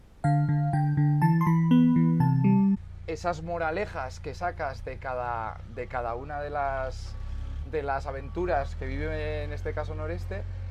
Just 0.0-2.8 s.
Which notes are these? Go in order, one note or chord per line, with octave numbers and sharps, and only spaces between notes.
D3 F5
D3
D3 G5
D3
E3 A5
C6
E3 B5
B3 B5
E3
C3 A5
G3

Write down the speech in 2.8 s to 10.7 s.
esas moralejas que sacas de cada, de cada una de las, de las aventuras que vive en este caso Noreste.